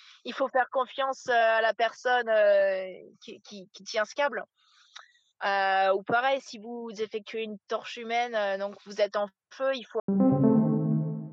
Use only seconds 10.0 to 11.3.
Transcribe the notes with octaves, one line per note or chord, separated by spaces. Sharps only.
G3
C4
C#3
A3
D#3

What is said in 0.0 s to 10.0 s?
il faut faire confiance euh, à la personne euh, qui, qui, tient ce câble. Ou pareil, si vous effectuez une torche humaine, donc vous êtes en feu, il faut